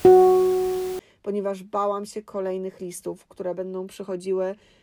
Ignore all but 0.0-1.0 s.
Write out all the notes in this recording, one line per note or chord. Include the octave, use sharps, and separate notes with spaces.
F#4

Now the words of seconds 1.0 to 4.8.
ponieważ bałam się kolejnych listów, które będą przychodziły